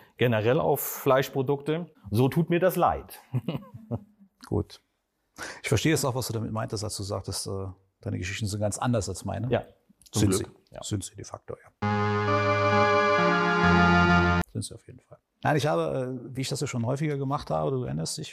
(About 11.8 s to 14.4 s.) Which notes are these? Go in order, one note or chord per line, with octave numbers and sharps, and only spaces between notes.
G#2
D4
G#3
F3
F2
F2